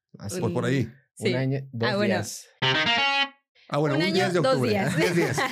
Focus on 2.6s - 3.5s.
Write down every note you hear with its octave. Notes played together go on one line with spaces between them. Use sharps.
C3
D#3
A#3
C#4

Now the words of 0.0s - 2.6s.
Así. Por, por ahí. Un año, dos ah, días.